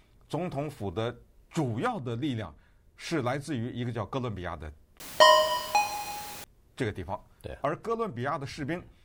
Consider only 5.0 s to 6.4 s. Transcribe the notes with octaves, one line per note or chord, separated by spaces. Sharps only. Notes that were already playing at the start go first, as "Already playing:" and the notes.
D#5 B5 C6
G#5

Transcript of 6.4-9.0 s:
这个地方，对，而哥伦比亚的士兵，